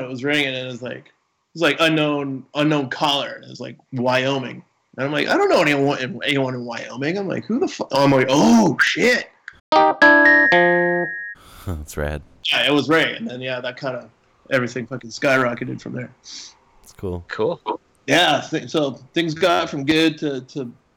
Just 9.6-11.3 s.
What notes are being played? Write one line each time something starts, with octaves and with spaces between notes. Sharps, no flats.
D#4 G4
D4 E4 G#6
A#6
F3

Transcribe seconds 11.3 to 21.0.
That's rad. Yeah, it was Ray, and then yeah, that kind of everything fucking skyrocketed from there. It's cool. Cool. Yeah, th- so things got from good to to,